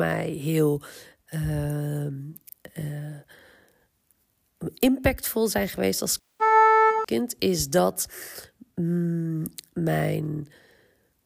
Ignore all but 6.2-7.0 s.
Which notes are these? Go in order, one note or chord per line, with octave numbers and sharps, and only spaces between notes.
A4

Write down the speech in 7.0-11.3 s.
kind, is dat mm, mijn.